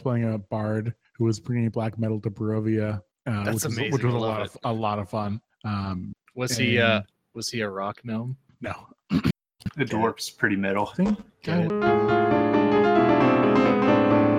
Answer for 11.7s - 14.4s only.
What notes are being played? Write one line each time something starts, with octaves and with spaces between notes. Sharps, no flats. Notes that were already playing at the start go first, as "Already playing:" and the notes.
Already playing: G#3
F4
A2 G#4
A2 F4
A2 D4
G#3 D4
G#3 G#4
F4
B2 E4
D4
B2 C4
G#3
C4
G#3 B3
C4
A2 D4
A2 D4